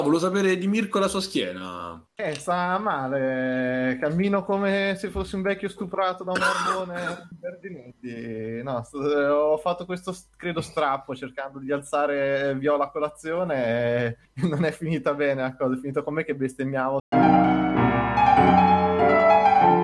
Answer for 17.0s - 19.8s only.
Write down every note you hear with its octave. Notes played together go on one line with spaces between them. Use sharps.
C2 C3 D#3 F#3 F5
G5
F5
F#5
C2 A#2 G3
G#5
G5
F2 D3 F#3 F#5
G5
G#5
G#5
D2 D3 G3 F5
E5
E5
G#5
G5
F#5
D3 F3 G5